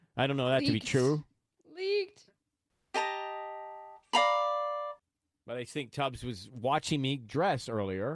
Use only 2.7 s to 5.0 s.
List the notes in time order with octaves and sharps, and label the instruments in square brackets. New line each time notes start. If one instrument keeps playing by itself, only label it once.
[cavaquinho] G4 D#5 A5 A#5
D5 F5 A#5 B5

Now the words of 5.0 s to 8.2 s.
But I think Tubbs was watching me dress earlier.